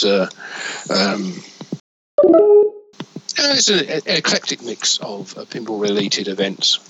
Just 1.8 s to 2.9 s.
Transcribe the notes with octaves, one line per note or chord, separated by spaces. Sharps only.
D5
F#4
E4
E5
G#4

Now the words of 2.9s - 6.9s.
it's an, an eclectic mix of uh, pinball-related events.